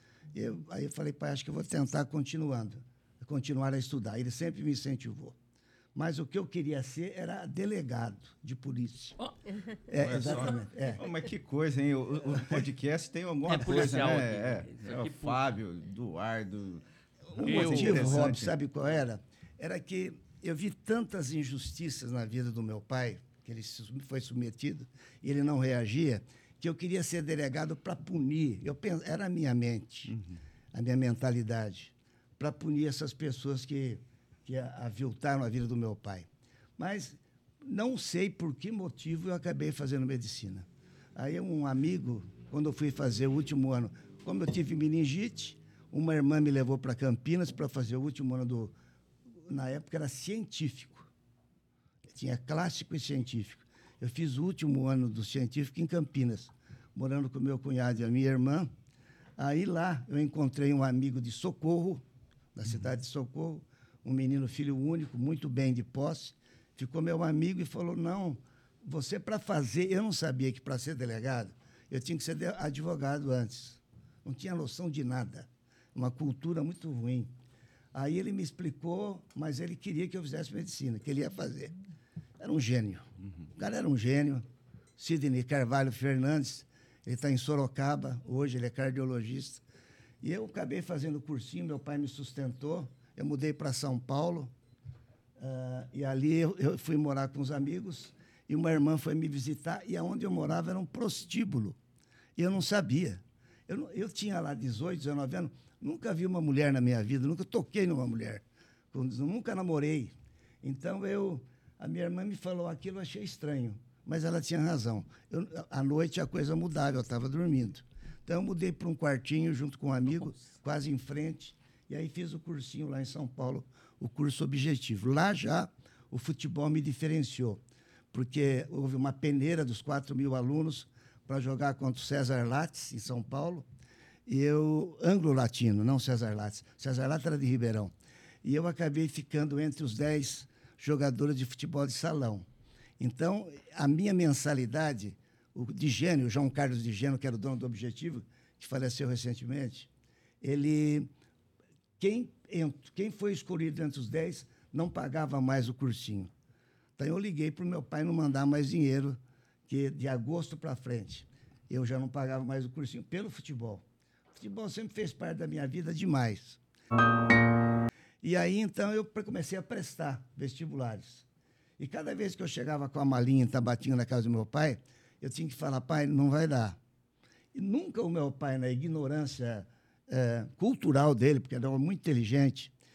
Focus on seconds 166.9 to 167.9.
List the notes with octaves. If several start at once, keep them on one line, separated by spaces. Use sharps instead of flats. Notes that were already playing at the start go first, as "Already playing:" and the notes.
Already playing: A#2 C#6 E6
D#6 G6
A#2 A#6 C#7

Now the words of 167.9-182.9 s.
E aí então eu comecei a prestar vestibulares. E cada vez que eu chegava com a malinha em Tabatinga na casa do meu pai, eu tinha que falar, pai, não vai dar. E nunca o meu pai, na ignorância eh, cultural dele, porque ele era muito inteligente,